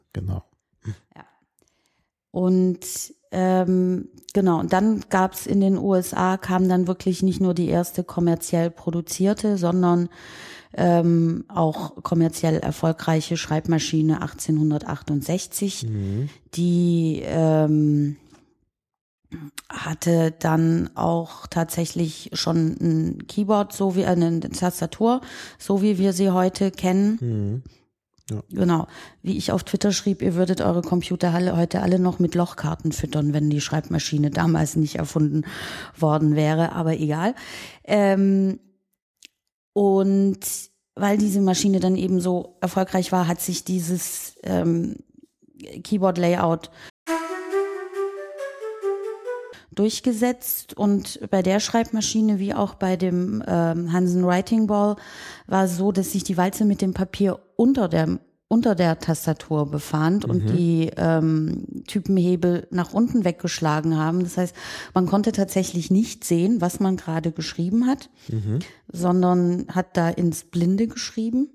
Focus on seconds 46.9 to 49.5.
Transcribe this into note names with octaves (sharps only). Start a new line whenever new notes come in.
E4
F#4
G4
F#4
G4
D5
C#5
A4
G4
A4
B4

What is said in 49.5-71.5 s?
durchgesetzt und bei der Schreibmaschine wie auch bei dem ähm, Hansen Writing Ball war es so, dass sich die Walze mit dem Papier unter der unter der Tastatur befand und die ähm, Typenhebel nach unten weggeschlagen haben. Das heißt, man konnte tatsächlich nicht sehen, was man gerade geschrieben hat, sondern hat da ins Blinde geschrieben.